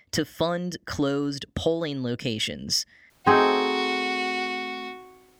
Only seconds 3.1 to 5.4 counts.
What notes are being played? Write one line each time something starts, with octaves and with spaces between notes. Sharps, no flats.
A3 C4 D#4 F#4 G#4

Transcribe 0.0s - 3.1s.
to fund closed polling locations.